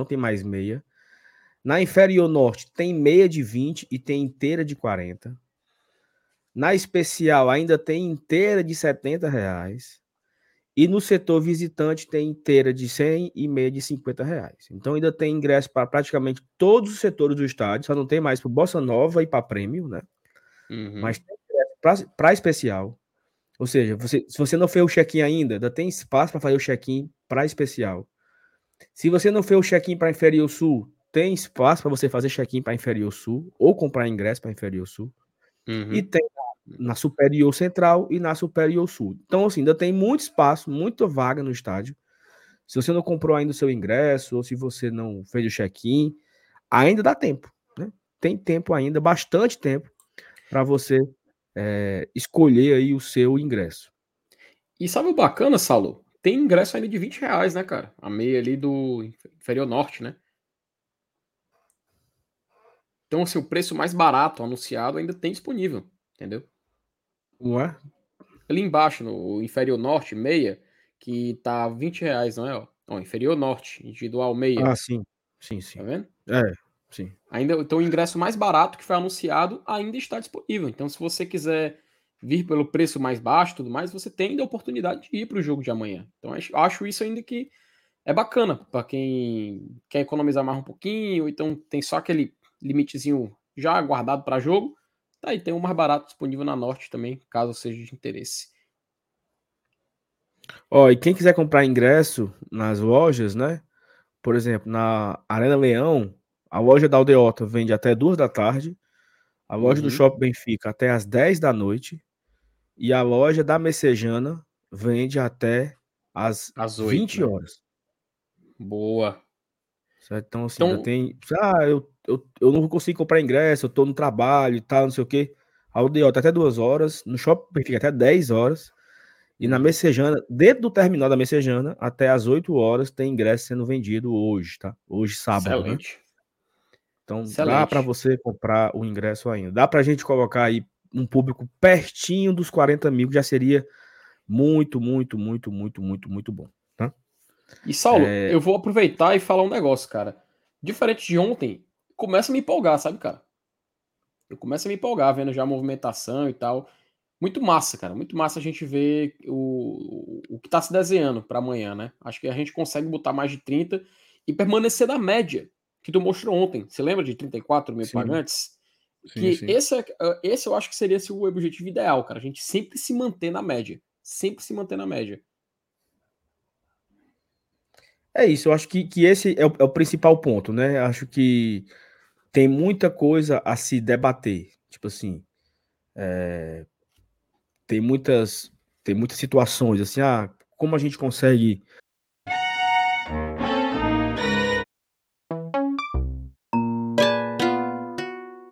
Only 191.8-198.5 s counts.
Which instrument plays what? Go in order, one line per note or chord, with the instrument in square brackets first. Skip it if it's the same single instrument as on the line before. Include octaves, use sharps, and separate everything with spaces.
[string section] F#5 A#5
D#2
A#3 C4 C#4 A4
A1 A#3 D#4
C#2 G#2 A#4 B4 A#6
[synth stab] E3
C#4
D6
C2
[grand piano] A#2 [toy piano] A#5
[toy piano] G#4 D5 [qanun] B4 G#5 A5
[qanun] B3 F4
F#4